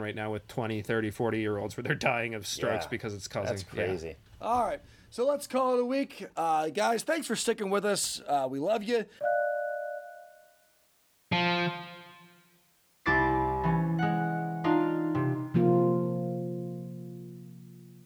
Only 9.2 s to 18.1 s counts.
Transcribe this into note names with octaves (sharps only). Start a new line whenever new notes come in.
D5 D#5 F5 F#6
F3
C2 E4 D6 A6 C7
E3 C#4
G#3 F#5
D4 D#4 F4 F5
C3
C3 F3 A#3 F4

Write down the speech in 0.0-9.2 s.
right now with 20, 30, 40 year olds where they're dying of strokes Yeah. because it's causing That's yeah. crazy. All right. So let's call it a week. Uh, guys, thanks for sticking with us. Uh, we love you.